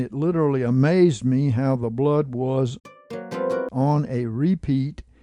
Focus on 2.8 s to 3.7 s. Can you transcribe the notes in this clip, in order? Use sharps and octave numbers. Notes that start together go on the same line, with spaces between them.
D5
F#3 A#3
F3 G3 B3 C4 F4
E4 F#4 A#4 D5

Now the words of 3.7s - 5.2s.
on a repeat